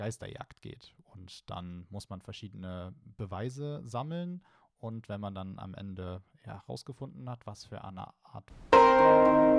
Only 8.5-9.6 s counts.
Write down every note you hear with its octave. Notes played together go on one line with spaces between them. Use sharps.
C4 A#4 C5
D#3
D#3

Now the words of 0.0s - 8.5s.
Geisterjagd geht. Und dann muss man verschiedene Beweise sammeln. Und wenn man dann am Ende herausgefunden hat, was für eine Art